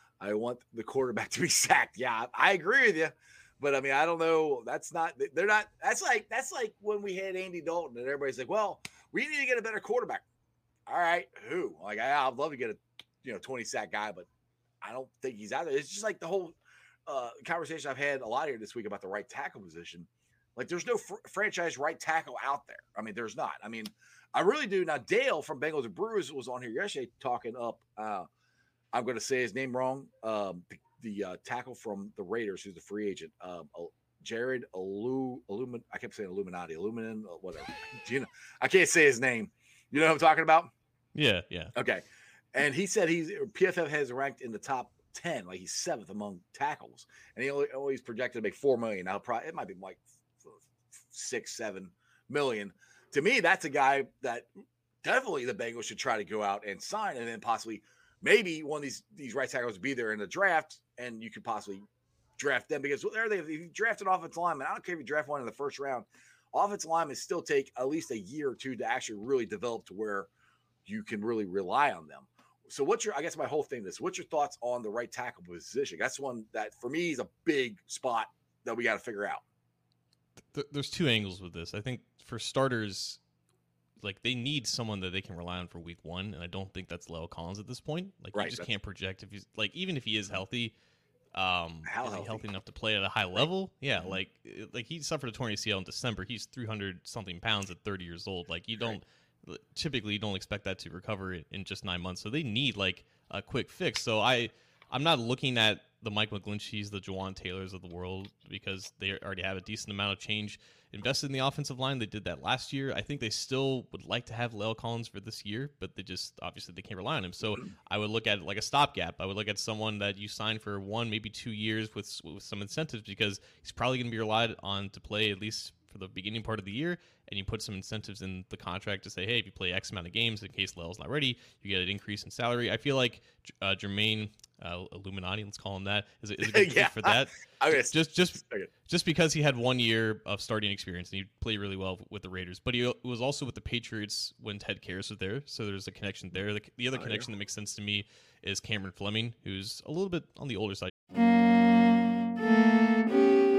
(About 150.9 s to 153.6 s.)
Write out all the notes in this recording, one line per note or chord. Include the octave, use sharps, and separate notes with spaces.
F#2 A#3
A3 A#3 A4
B3 C#4 G4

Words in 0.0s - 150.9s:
I want the quarterback to be sacked. Yeah, I agree with you. But I mean, I don't know. That's not. They're not. That's like that's like when we had Andy Dalton, and everybody's like, "Well, we need to get a better quarterback." All right, who? Like, I'd love to get a you know twenty sack guy, but I don't think he's out there. It's just like the whole uh, conversation I've had a lot here this week about the right tackle position. Like, there's no fr- franchise right tackle out there. I mean, there's not. I mean, I really do. Now, Dale from Bengals and Brewers was on here yesterday talking up. Uh, I'm going to say his name wrong. Um, the the uh, tackle from the Raiders, who's the free agent, um, Jared Alu, Illumin. I kept saying Illuminati, Illumin, uh, whatever. you know, I can't say his name. You know what I'm talking about? Yeah, yeah. Okay. And he said he's PFF has ranked in the top ten, like he's seventh among tackles, and he only always projected to make four million. Now, probably it might be like six, seven million. To me, that's a guy that definitely the Bengals should try to go out and sign, and then possibly maybe one of these these right tackles would be there in the draft, and you could possibly draft them because there they if you draft an offensive lineman, I don't care if you draft one in the first round, offensive linemen still take at least a year or two to actually really develop to where you can really rely on them. So what's your I guess my whole thing this what's your thoughts on the right tackle position? That's one that for me is a big spot that we got to figure out. There's two angles with this. I think for starters, like they need someone that they can rely on for week one, and I don't think that's La'el Collins at this point. Like right, you just can't project if he's like even if he is healthy, um, How healthy? healthy enough to play at a high level? Yeah, mm-hmm. like like he suffered a torn ACL in December. He's three hundred something pounds at thirty years old. Like you don't right. typically you don't expect that to recover in just nine months. So they need like a quick fix. So I I'm not looking at the Mike McGlincheys, the Jawaan Taylors of the world because they already have a decent amount of change invested in the offensive line. They did that last year. I think they still would like to have La'el Collins for this year, but they just obviously they can't rely on him. So I would look at it like a stopgap. I would look at someone that you sign for one, maybe two years with with some incentives because he's probably going to be relied on to play at least for the beginning part of the year, and you put some incentives in the contract to say, hey, if you play X amount of games in case La'el's not ready, you get an increase in salary. I feel like uh, Jermaine uh, Illuminati, let's call him that, is a, is a good Yeah. fit for that. Okay, just just okay. just because he had one year of starting experience and he played really well with the Raiders, but he was also with the Patriots when Ted Karras was there, so there's a connection there. The, the other Oh, connection that makes sense to me is Cameron Fleming, who's a little bit on the older side.